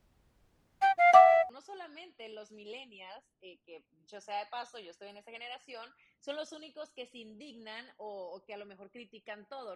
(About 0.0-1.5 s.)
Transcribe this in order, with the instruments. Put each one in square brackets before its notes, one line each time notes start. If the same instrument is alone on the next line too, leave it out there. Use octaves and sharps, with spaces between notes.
[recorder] G5
F5
[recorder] E5 [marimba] F#5 D6